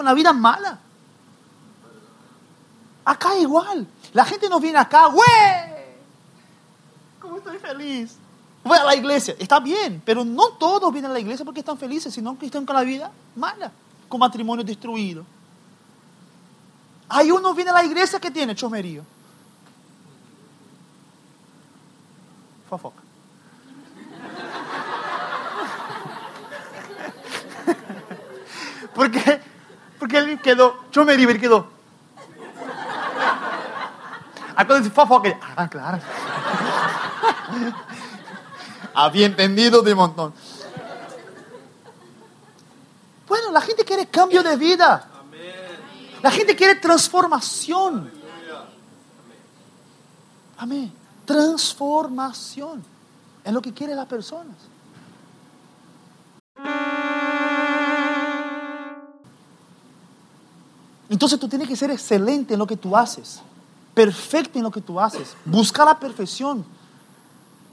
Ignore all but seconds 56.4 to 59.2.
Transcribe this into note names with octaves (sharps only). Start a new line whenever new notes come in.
C#4 D4